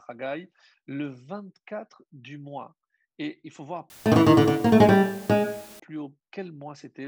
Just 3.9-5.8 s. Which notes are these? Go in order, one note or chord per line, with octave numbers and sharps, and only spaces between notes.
A3
D#3
E3
D#3
D3
D3
A#3
A3
G#3
G3
G#3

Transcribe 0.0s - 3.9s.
Haggai le 24 du mois. Et il faut voir